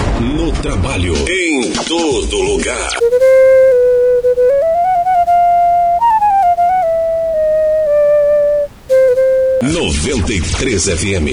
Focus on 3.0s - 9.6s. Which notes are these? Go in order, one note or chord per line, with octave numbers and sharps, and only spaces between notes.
A#4
B4
C5
B4
B4
B4
C#5
E5
F5
F#5
F5
F#5
F5
F5
A#5
A5
G#5
G5
F5
F5
F#5
E5
D#5
D5
C5
B4
C5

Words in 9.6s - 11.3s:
93 FM.